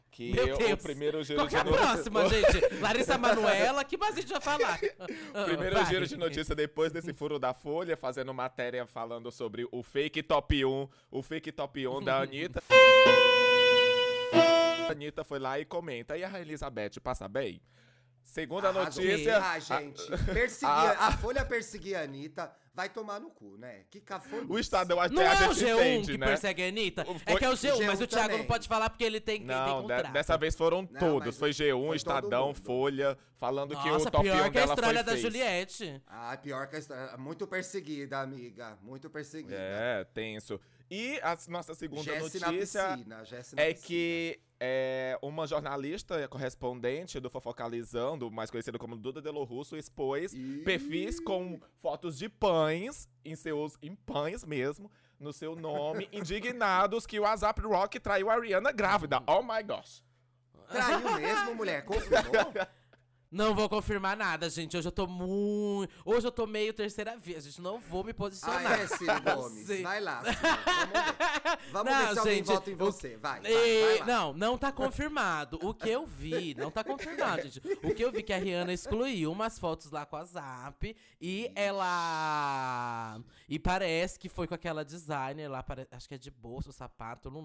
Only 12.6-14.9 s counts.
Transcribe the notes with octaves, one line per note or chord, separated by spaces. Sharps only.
C5
B4
E4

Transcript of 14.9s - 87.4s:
A Anitta foi lá e comenta. E a Elizabeth passa bem? Segunda Arrasou. notícia. Ah, gente. Perseguir, a- a Folha perseguir a Anitta vai tomar no cu, né? Que cafonice. O Estadão até Não a é o gente G1 entende, que né? persegue a Anitta? O- É que é o G1, G1 mas o Thiago também. não pode falar porque ele tem, tem Não, de- contrato. dessa vez foram Não, todos. Foi G1, foi Estadão. Folha, falando que Nossa, o top 1 pior que a dela foi estrela da. Juliette. Ah, pior que a história. Muito perseguida, amiga. Muito perseguida. É, tenso. E a nossa segunda Jesse na notícia piscina, é piscina. que é, uma jornalista correspondente do Fofocalizando, mais conhecida como Duda Delo Russo, expôs Ih. perfis com fotos de pães, em seus em pães mesmo, no seu nome, indignados que o WhatsApp Rock traiu a Ariana grávida. Oh my gosh. Traiu mesmo, mulher? Confirmou? Não vou confirmar nada, gente. Hoje eu tô muito. Hoje eu tô meio terceira via. Gente, não vou me posicionar. Ah, é, Ciro Gomes. Sim. Vai lá, Ciro. Vamos ver. Vamos Não, ver se alguém gente, vota em você. Vai, vai, E- vai. Não, não tá confirmado. O que eu vi, não tá confirmado, gente. O que eu vi que a Rihanna excluiu umas fotos lá com a Zap e ela. E parece que foi com aquela designer lá, acho que é de bolsa, sapato, não